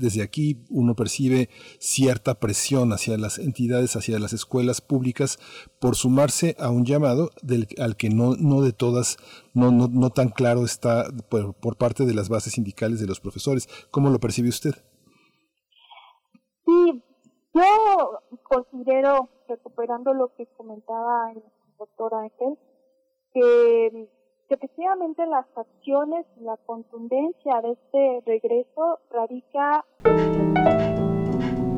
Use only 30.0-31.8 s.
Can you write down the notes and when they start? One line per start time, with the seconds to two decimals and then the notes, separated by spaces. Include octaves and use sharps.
30.05 E3 G3 D#4 A4
30.36 E3 G3 D#4
30.56 F#5
30.66 A2 E3 G3 E5
30.98 A2 E3 G3
31.28 C3 F#3 B3
31.59 C3 F#3